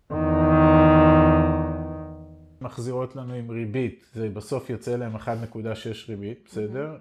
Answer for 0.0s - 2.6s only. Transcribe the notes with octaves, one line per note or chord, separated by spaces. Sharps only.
E2 D#3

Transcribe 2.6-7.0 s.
מחזירות לנו עם ריבית, זה בסוף יוצא להם 1.6 ריבית, בסדר?